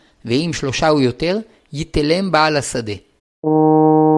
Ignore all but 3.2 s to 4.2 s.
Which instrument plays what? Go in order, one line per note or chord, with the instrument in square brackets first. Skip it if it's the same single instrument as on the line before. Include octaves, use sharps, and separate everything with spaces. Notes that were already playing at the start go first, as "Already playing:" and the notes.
[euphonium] D#3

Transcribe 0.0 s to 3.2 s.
ואם שלושה או יותר, יתלם בעל השדה.